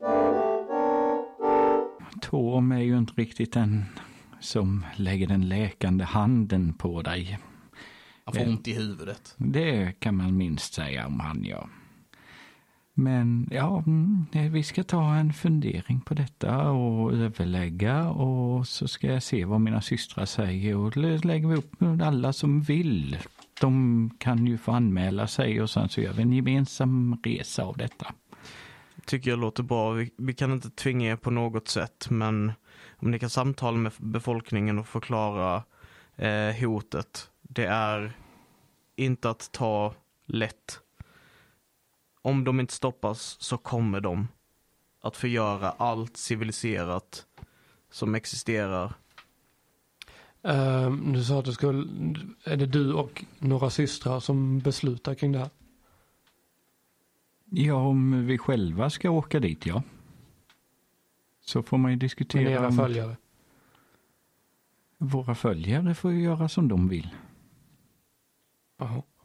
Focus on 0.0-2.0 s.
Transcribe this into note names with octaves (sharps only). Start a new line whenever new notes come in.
G2 A3 A#3 C4 B4 D5
A3 F#4 G4
B3 C4 D4 A#4 C#5
B3 D4 G4 A4 A#4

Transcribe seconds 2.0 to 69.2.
Torm är ju inte riktigt den som lägger den läkande handen på dig. Man får ont i huvudet. Det kan man minst säga om han, ja. Men ja, mm, eh, vi ska ta en fundering på detta och överlägga och så ska jag se vad mina systrar säger och lägger vi upp alla som vill. De kan ju få anmäla sig och sen så gör vi en gemensam resa av detta. tycker jag låter bra. Vi, vi kan inte tvinga er på något sätt, men om ni kan samtala med befolkningen och förklara eh, hotet. Det är inte att ta lätt. Om de inte stoppas så kommer de att förgöra allt civiliserat som existerar. Ehm, du sa att det skulle, är det du och några systrar som beslutar kring det här? Ja, om vi själva ska åka dit, ja. Så får man ju diskutera. era om- följare? Våra följare får ju göra som de vill. Jaha,